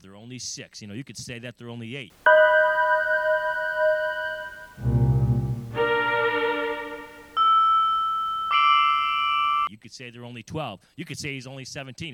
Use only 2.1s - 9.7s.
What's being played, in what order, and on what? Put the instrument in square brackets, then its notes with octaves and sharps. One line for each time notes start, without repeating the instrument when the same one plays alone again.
[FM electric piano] D#5 B5 F#6 G6
[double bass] C2 A#2
[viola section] D4 A#4
[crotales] E6
D6 E6 C7 D7 F#7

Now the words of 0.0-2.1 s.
They're only six. You know, you could say that they're only eight.